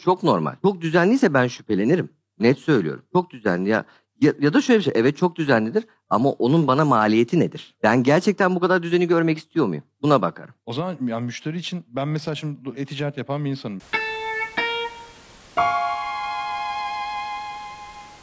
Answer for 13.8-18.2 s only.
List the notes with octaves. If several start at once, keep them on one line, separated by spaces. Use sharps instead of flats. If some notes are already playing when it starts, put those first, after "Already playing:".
A4
A#4
F5 G#5 C6 C#6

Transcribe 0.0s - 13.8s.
çok normal. Çok düzenliyse ben şüphelenirim. Net söylüyorum. Çok düzenli ya. Ya, ya da şöyle bir şey. Evet çok düzenlidir ama onun bana maliyeti nedir? Ben gerçekten bu kadar düzeni görmek istiyor muyum? Buna bakarım. O zaman yani müşteri için ben mesela şimdi e-ticaret yapan bir insanım.